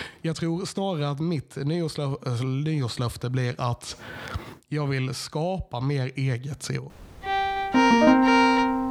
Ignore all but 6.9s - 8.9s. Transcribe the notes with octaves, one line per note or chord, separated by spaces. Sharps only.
G4
C4 A#4
A#3
D#4
C4
A#4